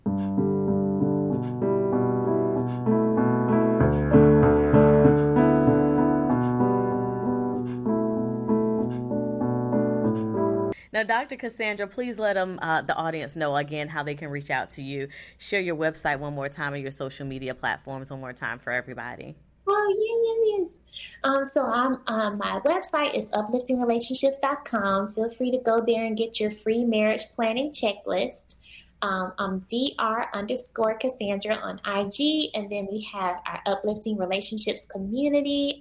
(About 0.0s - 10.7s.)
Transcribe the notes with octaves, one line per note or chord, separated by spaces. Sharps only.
G2
D3 G3
G2
D3 G3
B2
G3 E4
B2
G3 E4
B2
A3 E4
B2
A3 E4
D2
D3 A3 D4
D2
D3 A3 D4
D3
B3 E4
D3
B3 E4
B2
G3 B3
B2
G3 B3
B2
A3 E4
B2
A3 E4
B2
A3 D4
B2
A3 D4
A2
G3 E4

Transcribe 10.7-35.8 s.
Now, Dr. Cassandra, please let them, uh, the audience know again how they can reach out to you. Share your website one more time and your social media platforms one more time for everybody. Oh, yeah, yeah, yes. Um, so I'm, um, my website is upliftingrelationships.com. Feel free to go there and get your free marriage planning checklist. Um, I'm dr underscore Cassandra on IG, and then we have our Uplifting Relationships community,